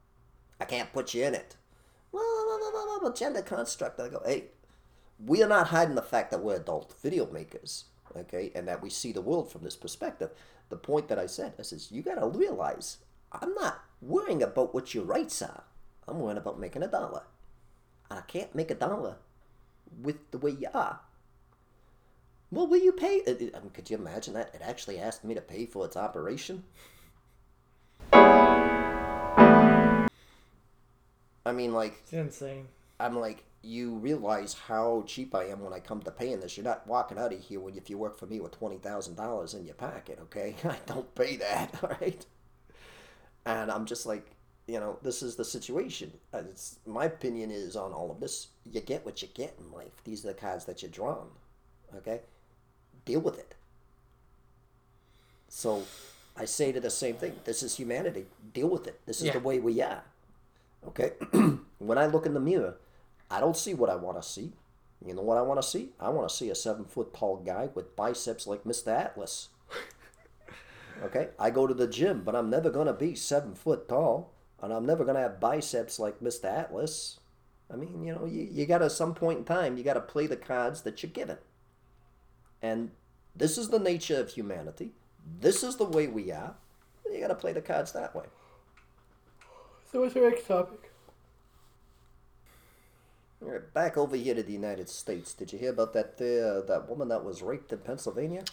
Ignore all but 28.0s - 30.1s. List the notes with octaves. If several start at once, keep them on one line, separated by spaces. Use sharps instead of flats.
G3 B3 E4 G#4 C#5
A2 E3 G3 B3